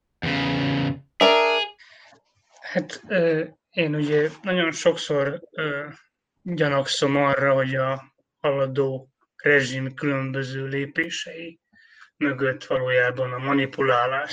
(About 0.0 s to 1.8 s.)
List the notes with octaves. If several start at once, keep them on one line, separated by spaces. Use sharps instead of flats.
E2 C#3
D4 G#4 A#4 E5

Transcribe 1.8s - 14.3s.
Hát én ugye nagyon sokszor gyanakszom arra, hogy a haladó rezsim különböző lépései mögött valójában a manipulálás